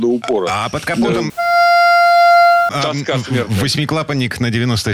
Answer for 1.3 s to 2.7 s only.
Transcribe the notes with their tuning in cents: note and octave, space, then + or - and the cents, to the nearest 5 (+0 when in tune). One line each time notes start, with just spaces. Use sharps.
F5 -15